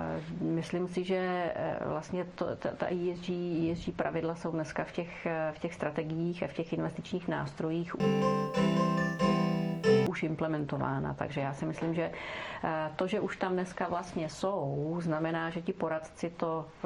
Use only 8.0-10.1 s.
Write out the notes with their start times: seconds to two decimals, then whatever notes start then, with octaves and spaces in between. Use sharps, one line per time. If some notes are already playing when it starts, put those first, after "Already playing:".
Already playing: D3 G3 C4
8.22 C5
8.54 E3 G3 C4 B4
8.77 C5
8.97 D5
9.19 E3 G3 B3 C5
9.84 C3 G3 B3 A4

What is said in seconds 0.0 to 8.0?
uh, myslím si, že uh, vlastně to, ta, ta ESG, ESG pravidla jsou dneska v těch, uh, v těch strategiích a v těch investičních nástrojích